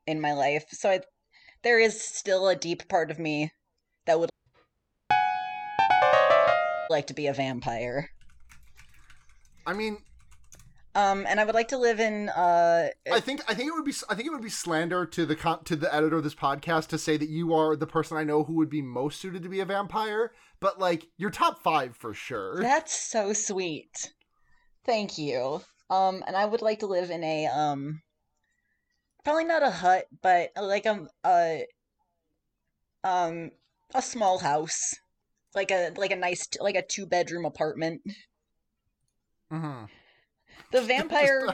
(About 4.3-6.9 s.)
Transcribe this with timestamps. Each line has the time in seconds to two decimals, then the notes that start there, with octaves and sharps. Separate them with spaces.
5.10 F#5 G#5
5.79 G5 A5
5.90 F#5 G#5
6.02 C5 D5
6.13 C#5 D#5
6.30 D5 E5
6.47 D#5 F5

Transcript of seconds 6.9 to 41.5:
like to be a vampire. I mean, Um, and I would like to live in uh, I think I think it would be I think it would be slander to the con- to the editor of this podcast to say that you are the person I know who would be most suited to be a vampire. But like, you're top five for sure. That's so sweet. Thank you. Um, and I would like to live in a um, probably not a hut, but like a a um a small house, like a like a nice like a two bedroom apartment. hmm The vampire